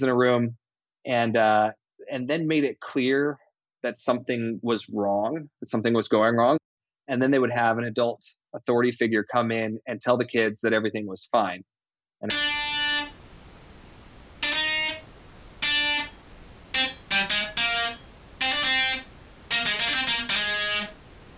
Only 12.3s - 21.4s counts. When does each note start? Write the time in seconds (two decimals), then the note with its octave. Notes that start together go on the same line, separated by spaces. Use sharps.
12.31 D4
14.44 D4
14.53 D#4
15.64 D4
16.75 C4
17.12 G3
17.31 G#3
17.58 A#3
18.42 C4
18.52 D4
18.64 C4
19.52 A#3
19.66 G#3
19.80 A#3
19.88 D4
19.94 C4
20.08 A#3
20.30 G3
20.36 G#3